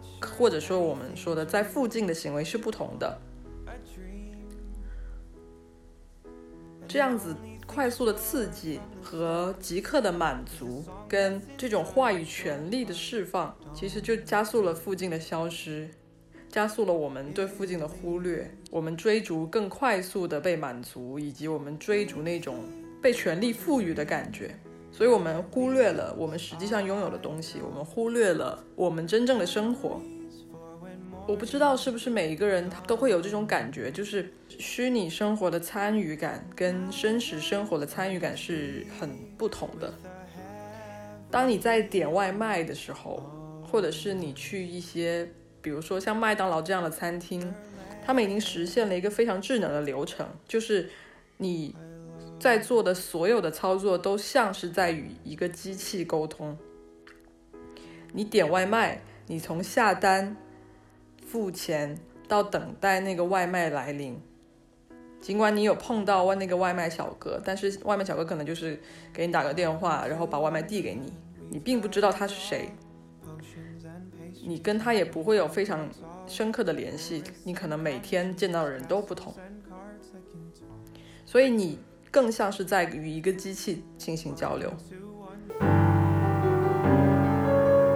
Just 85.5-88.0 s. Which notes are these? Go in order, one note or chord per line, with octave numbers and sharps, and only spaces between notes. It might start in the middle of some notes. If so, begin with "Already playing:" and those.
Already playing: A4
G1 G2 E3 G3
G4
F#4
G4
F#1 F#2 C#3 G3
G4
A4
C#5
C#5